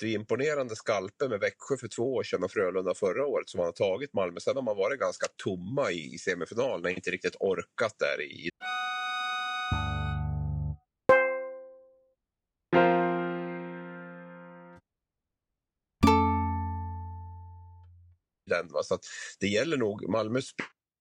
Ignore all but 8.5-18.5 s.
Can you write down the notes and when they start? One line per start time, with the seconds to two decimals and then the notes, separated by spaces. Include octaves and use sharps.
8.62 F#5 D#6
9.71 D2 G2 D3
11.09 C5
12.73 F3 C4 F4 A#4 C5 F5
16.03 F2 A3 C#4 A4 D6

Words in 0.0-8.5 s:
Det är imponerande skalper med Växjö för två år sedan och Frölunda förra året som man har tagit Malmö. Sen har man varit ganska tomma i, i semifinalen, inte riktigt orkat där i, i